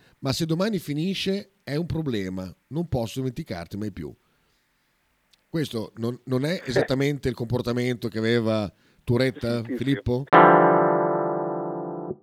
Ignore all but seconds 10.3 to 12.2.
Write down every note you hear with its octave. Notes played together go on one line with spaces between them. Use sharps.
D3 E3 F3 G3